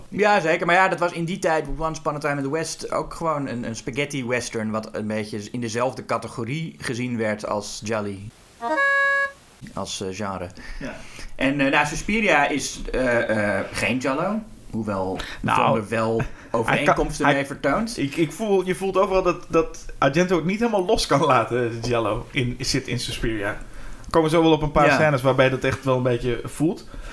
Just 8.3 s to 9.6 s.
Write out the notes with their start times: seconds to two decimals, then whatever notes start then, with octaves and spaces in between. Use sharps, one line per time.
8.61 A#3
8.68 D#4
8.76 C#5